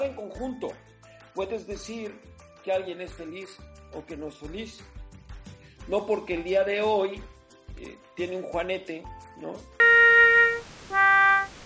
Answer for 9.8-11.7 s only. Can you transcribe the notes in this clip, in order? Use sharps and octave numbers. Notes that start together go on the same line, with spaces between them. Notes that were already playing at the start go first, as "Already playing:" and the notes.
Already playing: A#4
G4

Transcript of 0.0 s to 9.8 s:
en conjunto. Puedes decir que alguien es feliz o que no es feliz. No porque el día de hoy eh, tiene un juanete, ¿no?